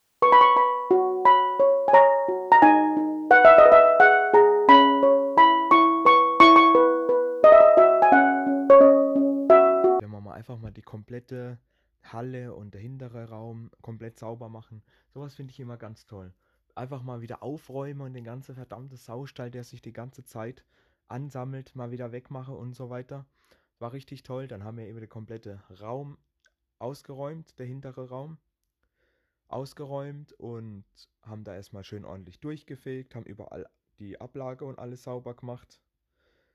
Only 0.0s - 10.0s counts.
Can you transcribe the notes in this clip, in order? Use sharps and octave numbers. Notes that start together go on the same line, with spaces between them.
B4 C#6
B5
C#6
B4 B5
F#4
C#5 B5
C#5
G#5
C#5 A#5
F#4
A#5
D#4 G#5
D#4
B4 F#5
E5
D#5
B4
E5
G#4 F#5
G#4 A#5
C#4 B5
C#5
E4 B5
E4 C#6
B4 C#6
E4 C#6
C#6
B4
B4
B4 D#5
E5
D#5
F#4 E5
G#5
C#4 F#5
C#4
C#5
C#4 D#5
C#4
F#4 E5
F#4